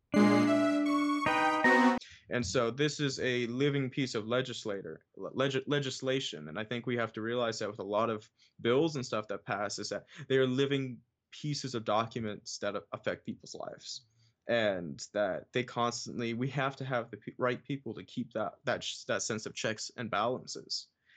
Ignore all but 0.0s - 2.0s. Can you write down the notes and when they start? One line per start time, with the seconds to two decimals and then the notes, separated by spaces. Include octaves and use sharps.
0.14 A#2 G#3 D4 C7
0.47 E5
0.86 C#6
1.26 D#4 B4 G5
1.64 B3 C4 F#4 A#5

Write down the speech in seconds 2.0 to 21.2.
And so this is a living piece of legislator leg- legislation, and I think we have to realize that with a lot of bills and stuff that pass is that they are living pieces of documents that affect people's lives, and that they constantly we have to have the right people to keep that that that sense of checks and balances,